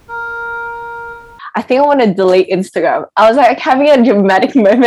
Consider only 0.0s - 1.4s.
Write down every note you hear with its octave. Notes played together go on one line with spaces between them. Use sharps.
A#4